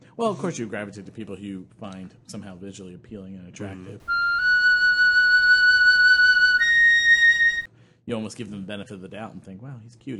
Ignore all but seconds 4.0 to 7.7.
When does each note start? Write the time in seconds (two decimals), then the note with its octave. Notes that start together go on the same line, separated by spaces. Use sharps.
4.08 F6
4.39 F#6
6.60 A#6